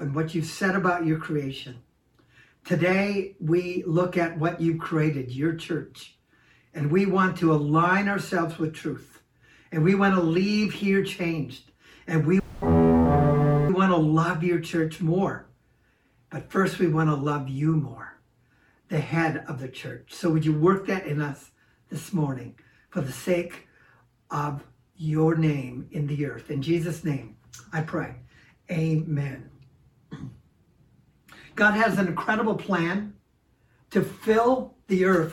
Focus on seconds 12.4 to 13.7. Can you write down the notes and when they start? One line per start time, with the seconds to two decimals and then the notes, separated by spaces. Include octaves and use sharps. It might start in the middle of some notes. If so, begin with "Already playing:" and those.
12.62 E2
13.05 D3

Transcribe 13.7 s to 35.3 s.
want to love your church more. But first, we want to love you more, the head of the church. So, would you work that in us this morning for the sake of your name in the earth? In Jesus' name, I pray. Amen. God has an incredible plan to fill the earth